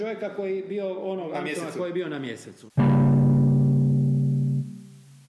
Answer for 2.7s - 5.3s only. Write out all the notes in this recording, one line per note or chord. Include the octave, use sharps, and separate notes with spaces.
C#3 G3 A#3 B5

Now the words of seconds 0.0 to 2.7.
čovjeka koji je bio ono, Na mjesecu. koji je bio na mjesecu,